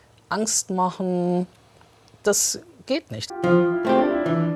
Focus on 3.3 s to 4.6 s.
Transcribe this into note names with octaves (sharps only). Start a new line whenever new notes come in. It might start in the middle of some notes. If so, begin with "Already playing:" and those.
Already playing: F4 G4
F3 F4
E4
A3 C4 G4
D4
E4
E3 D4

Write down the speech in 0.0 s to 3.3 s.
Angst machen, das geht nicht.